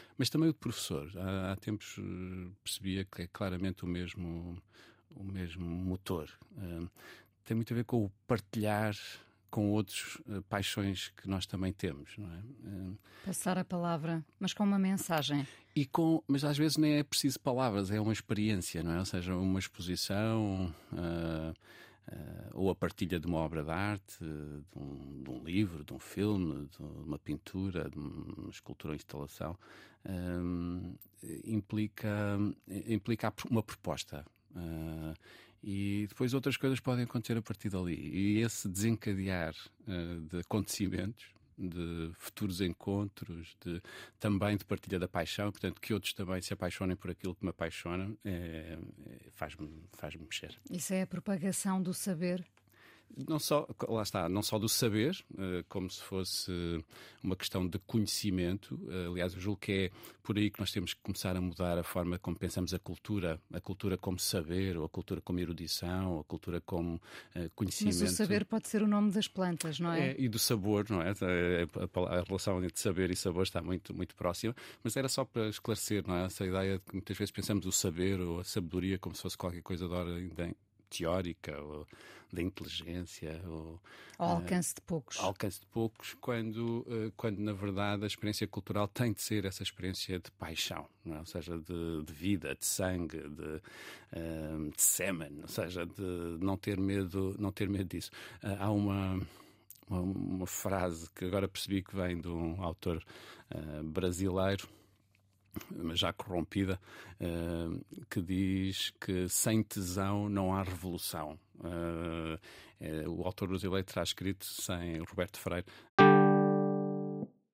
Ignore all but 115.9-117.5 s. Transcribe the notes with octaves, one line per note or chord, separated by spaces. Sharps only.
D3 G3 G4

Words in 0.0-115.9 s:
mas também o de professor, há, há tempos percebia que é claramente o mesmo, o mesmo motor. tem muito a ver com o partilhar com outros uh, paixões que nós também temos, não é? Uh, Passar a palavra, mas com uma mensagem. E com, mas às vezes nem é preciso palavras, é uma experiência, não é? Ou seja, uma exposição. Uh, ou a partilha de uma obra de arte, de um, de um, livro, de um filme, de uma pintura, de uma escultura ou instalação, uh, implica, implica uma proposta. Uh, e depois outras coisas podem acontecer a partir dali. E esse desencadear de acontecimentos de futuros encontros, de, também de partilha da paixão, portanto, que outros também se apaixonem por aquilo que me apaixona, é, é, faz-me faz mexer. Isso é a propagação do saber não só, lá está, não só do saber, eh, como se fosse uma questão de conhecimento. Eh, aliás, eu julgo que é por aí que nós temos que começar a mudar a forma como pensamos a cultura, a cultura como saber, ou a cultura como erudição, ou a cultura como conhecimento. Mas o saber pode ser o nome das plantas, não é? é e do sabor, não é? A, relação entre saber e sabor está muito, muito próxima, mas era só para esclarecer, não é? Essa ideia de que muitas vezes pensamos o saber ou a sabedoria como se fosse qualquer coisa de ordem teórica ou da inteligência ou ao alcance de poucos ao alcance de poucos quando uh, quando na verdade a experiência cultural tem de ser essa experiência de paixão é? ou seja de, de, vida de sangue de, uh, de semen ou seja de não ter medo não ter medo disso uh, há uma uma, frase que agora percebi que vem de um autor brasileiro mas já corrompida, uh, que diz que sem tesão não há revolução. Uh, é, o autor brasileiro terá escrito, sem Roberto Freire,